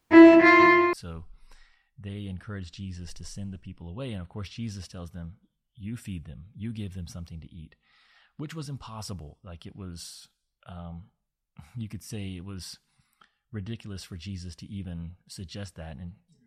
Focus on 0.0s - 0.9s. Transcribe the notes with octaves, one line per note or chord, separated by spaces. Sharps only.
E4
F4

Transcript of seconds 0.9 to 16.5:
So they encourage Jesus to send the people away. And of course, Jesus tells them, You feed them, you give them something to eat, which was impossible. Like it was, um, you could say it was ridiculous for Jesus to even suggest that. And